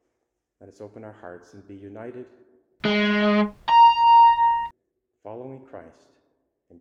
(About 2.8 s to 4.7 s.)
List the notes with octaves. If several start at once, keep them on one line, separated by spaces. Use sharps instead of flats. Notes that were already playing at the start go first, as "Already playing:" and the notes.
G#3
A#5